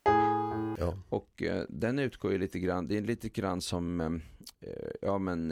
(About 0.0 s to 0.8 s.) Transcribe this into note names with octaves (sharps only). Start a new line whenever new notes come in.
A2 G#4
A2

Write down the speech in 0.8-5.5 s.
Ja. Och eh, den utgår ju lite grann, det är lite grann som eh, ja men